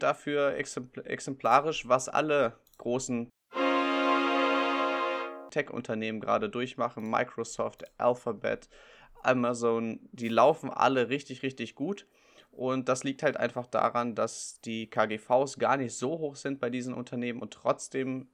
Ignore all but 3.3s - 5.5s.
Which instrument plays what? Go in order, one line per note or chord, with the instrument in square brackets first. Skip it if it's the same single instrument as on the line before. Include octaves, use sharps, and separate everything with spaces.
[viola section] C#4 F4 A#4 C5 D#5 F5